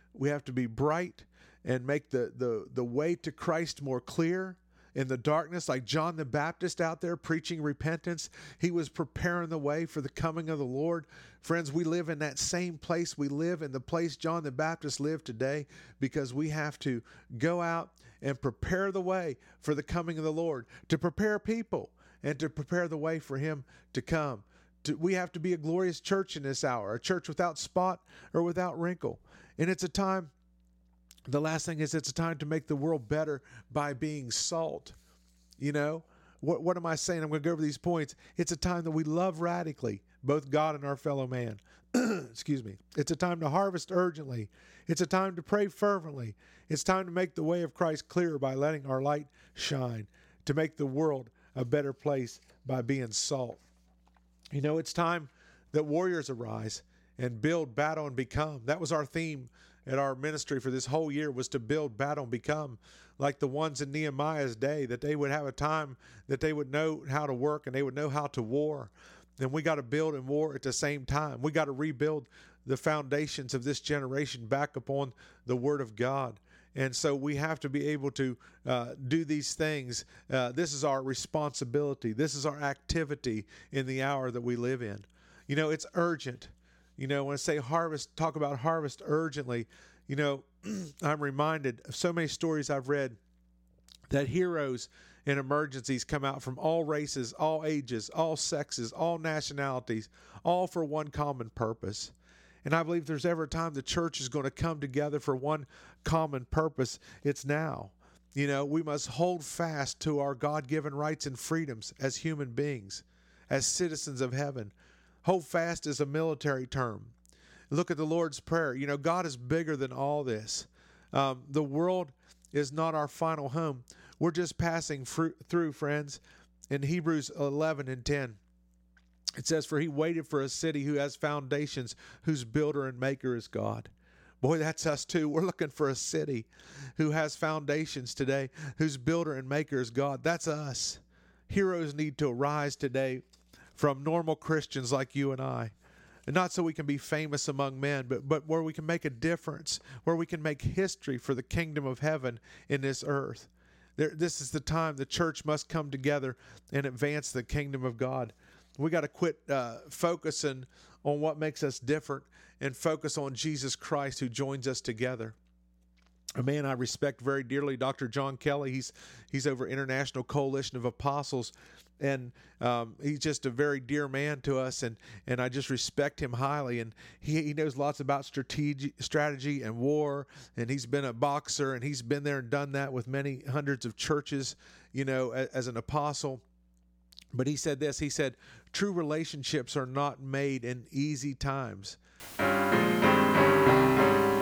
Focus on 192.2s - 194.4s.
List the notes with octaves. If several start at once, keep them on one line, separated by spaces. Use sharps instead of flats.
G2 G3 C#4 F4
A#2 F3 G#3
G2 D#3 G#3 C4
G1 G2 D#3 G3 C#4
C2 C3 D#3 G3
G#2 G3 C#4